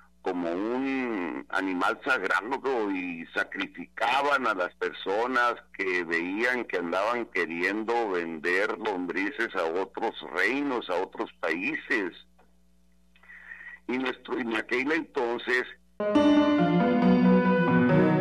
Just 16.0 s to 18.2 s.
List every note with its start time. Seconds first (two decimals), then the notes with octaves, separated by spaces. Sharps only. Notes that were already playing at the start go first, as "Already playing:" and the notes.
Already playing: G#3
16.15 D4
16.37 D4
16.58 F3 F4
16.80 G#3 B3
17.02 F#3 B3
17.24 F#3 B4
17.45 B4
17.57 F3
17.68 B2
17.89 D#3 F#3